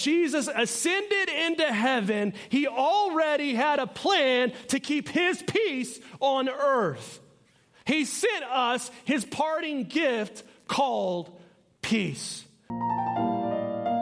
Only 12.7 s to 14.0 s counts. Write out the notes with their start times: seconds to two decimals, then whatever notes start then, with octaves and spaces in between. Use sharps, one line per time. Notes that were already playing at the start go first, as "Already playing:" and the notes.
Already playing: A#2 F3 A#3 A#5
12.81 A#5
12.89 A5
12.98 G5
13.06 A5
13.16 A2 G3 A#3 F5
13.43 D5
13.51 D#5
13.86 A#3 F5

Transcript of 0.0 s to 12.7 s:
Jesus ascended into heaven, he already had a plan to keep his peace on earth. He sent us his parting gift called peace.